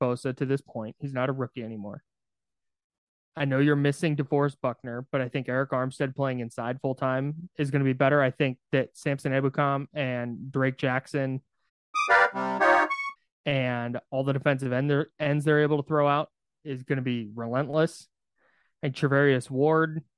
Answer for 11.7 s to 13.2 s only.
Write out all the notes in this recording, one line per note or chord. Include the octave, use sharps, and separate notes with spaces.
D6 D#6
G4 A#4 B4 D5 F5
C3 G3
D#4 F4 G4 C#5
C#6